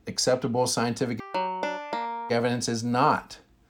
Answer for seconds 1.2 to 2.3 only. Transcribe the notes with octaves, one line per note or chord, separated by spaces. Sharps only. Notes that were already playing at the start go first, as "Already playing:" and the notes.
Already playing: G4
F#3
D4
A#3